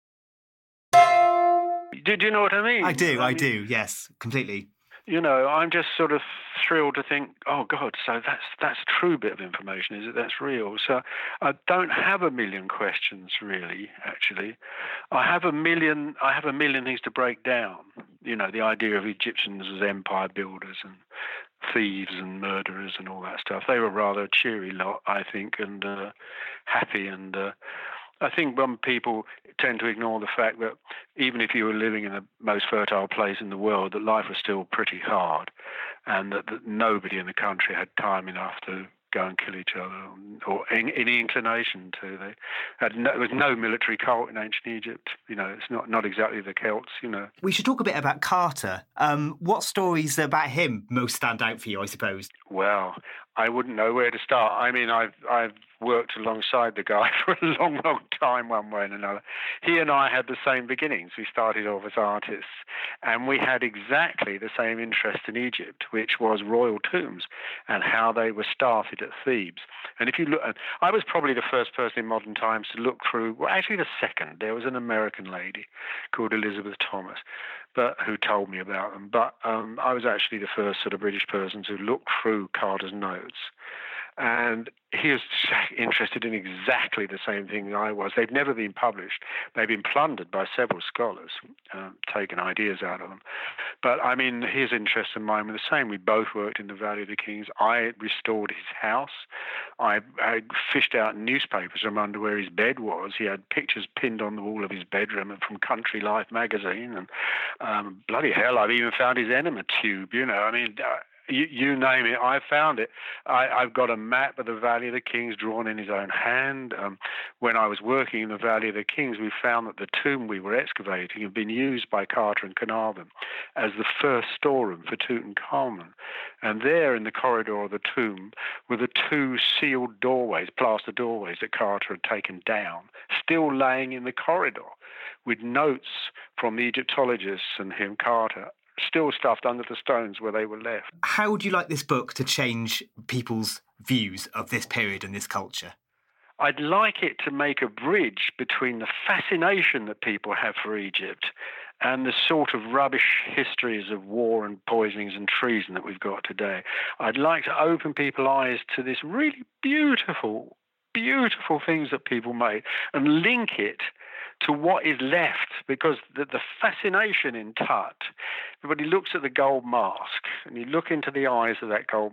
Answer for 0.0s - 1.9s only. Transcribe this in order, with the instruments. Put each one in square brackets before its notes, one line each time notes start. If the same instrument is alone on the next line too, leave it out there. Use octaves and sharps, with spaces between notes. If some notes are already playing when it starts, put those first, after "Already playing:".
[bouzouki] F4 E5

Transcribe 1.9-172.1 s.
Do, do you know what I mean? I do, I, mean, do, yes, completely. You know, I'm just sort of thrilled to think, oh God, so that's that's a true bit of information, is it? That's real. So I don't have a million questions really. Actually, I have a million. I have a million things to break down. You know, the idea of Egyptians as empire builders and thieves and murderers and all that stuff. They were rather a cheery lot, I think, and uh, happy. And uh, I think when people tend to ignore the fact that even if you were living in the most fertile place in the world, that life was still pretty hard, and that, that nobody in the country had time enough to go and kill each other or any inclination to. They had no, there was no military cult in ancient Egypt. You know, it's not, not exactly the Celts, you know. We should talk a bit about Carter. Um, what stories about him most stand out for you, I suppose? Well, I wouldn't know where to start. I mean, I've I've worked alongside the guy for a long, long time, one way and another. He and I had the same beginnings. We started off as artists, and we had exactly the same interest in Egypt, which was royal tombs and how they were started at Thebes. And if you look, I was probably the first person in modern times to look through. Well, actually, the second. There was an American lady called Elizabeth Thomas, but who told me about them. But um, I was actually the first sort of British person to look through Carter's notes and he was interested in exactly the same thing I was. They've never been published. They've been plundered by several scholars, um, taken ideas out of them. But I mean, his interest and mine were the same. We both worked in the Valley of the Kings. I restored his house. I, I fished out newspapers from under where his bed was. He had pictures pinned on the wall of his bedroom and from Country Life magazine. And um, bloody hell, I've even found his enema tube. You know, I mean. Uh, you, name it, I found it. I, have got a map of the Valley of the Kings drawn in his own hand. Um, when I was working in the Valley of the Kings, we found that the tomb we were excavating had been used by Carter and Carnarvon as the first storeroom for Tutankhamun. And there in the corridor of the tomb were the two sealed doorways, plaster doorways that Carter had taken down, still laying in the corridor with notes from the Egyptologists and him, Carter, still stuffed under the stones where they were left. How would you like this book to change people's views of this period and this culture? I'd like it to make a bridge between the fascination that people have for Egypt and the sort of rubbish histories of war and poisonings and treason that we've got today. I'd like to open people's eyes to this really beautiful, beautiful things that people made and link it to what is left because the, the fascination in Tut, everybody looks at the gold mask and you look into the eyes of that gold